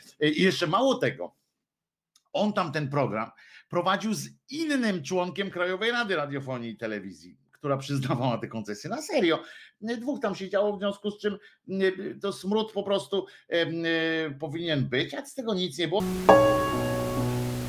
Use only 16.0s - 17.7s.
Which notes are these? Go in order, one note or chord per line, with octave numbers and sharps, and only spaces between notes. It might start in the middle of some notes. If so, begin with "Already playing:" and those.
Already playing: F#3
B1 C#5
B2
B2